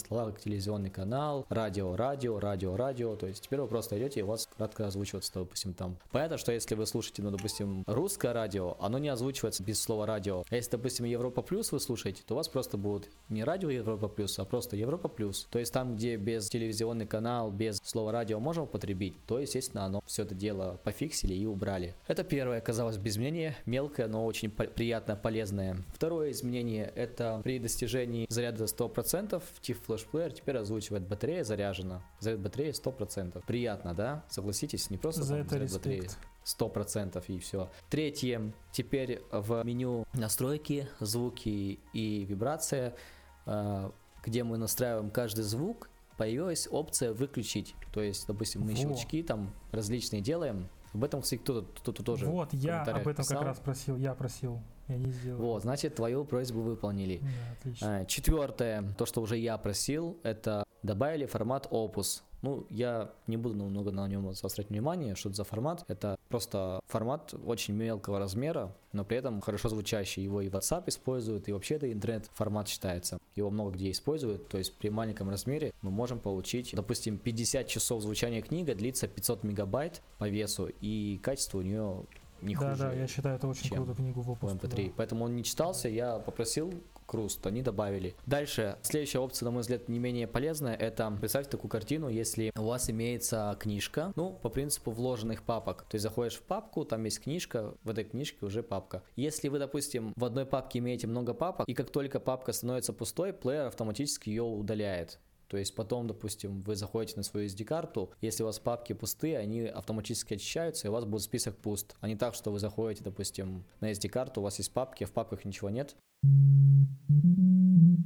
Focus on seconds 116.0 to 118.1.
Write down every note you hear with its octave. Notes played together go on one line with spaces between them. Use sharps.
C#3
D3
F3
F#3
E3
F3